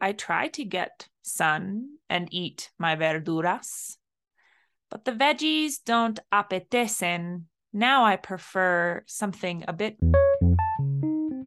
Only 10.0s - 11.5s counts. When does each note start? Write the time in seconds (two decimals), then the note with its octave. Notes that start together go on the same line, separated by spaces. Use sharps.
10.02 E2
10.14 C#5
10.41 F2
10.59 A5
10.79 C#3
11.03 D#4
11.31 C4